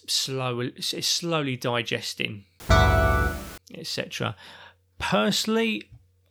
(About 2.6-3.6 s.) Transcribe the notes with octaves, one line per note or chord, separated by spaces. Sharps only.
A1 D2 G2 E5 F#5 D6